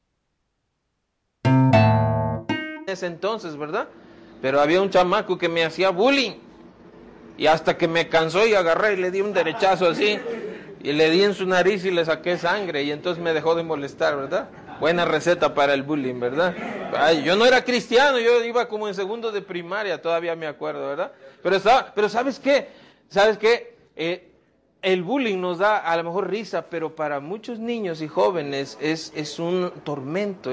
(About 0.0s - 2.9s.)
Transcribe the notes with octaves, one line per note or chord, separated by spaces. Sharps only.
C3
D#2 A2 E5 F#5 A5
D#4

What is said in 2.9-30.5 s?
ese entonces, ¿verdad? Pero había un chamaco que me hacía bullying. Y hasta que me cansó y agarré y le di un derechazo así. Y le di en su nariz y le saqué sangre y entonces me dejó de molestar, ¿verdad? Buena receta para el bullying, ¿verdad? Yo no era cristiano, yo iba como en segundo de primaria, todavía me acuerdo, ¿verdad? Pero, estaba, pero ¿sabes qué? ¿Sabes qué? Eh, el bullying nos da a lo mejor risa, pero para muchos niños y jóvenes es, es un tormento